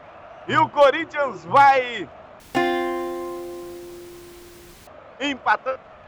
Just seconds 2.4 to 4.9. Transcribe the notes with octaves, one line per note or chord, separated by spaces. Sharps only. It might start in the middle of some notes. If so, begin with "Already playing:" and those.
C4 F4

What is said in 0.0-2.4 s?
E o Corinthians vai